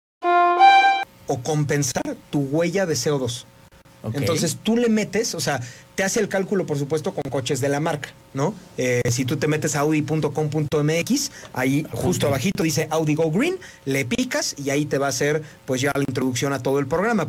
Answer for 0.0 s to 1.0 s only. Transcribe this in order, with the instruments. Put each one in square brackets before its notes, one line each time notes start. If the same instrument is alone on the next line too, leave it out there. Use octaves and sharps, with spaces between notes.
[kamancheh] F4
G5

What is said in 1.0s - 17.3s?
o compensar tu huella de CO2. Entonces tú le metes, o sea, te hace el cálculo, por supuesto, con coches de la marca, ¿no? Eh, si tú te metes a audi.com.mx, ahí justo abajito dice Audi Go Green, le picas y ahí te va a hacer pues ya la introducción a todo el programa.